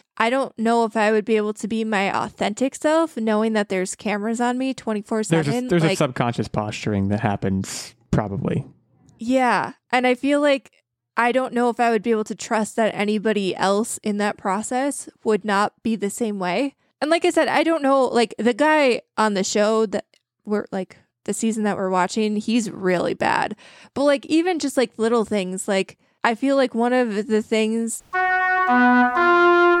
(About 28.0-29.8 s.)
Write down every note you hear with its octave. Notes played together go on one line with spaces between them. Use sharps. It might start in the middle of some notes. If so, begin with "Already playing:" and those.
F#4
B3
F4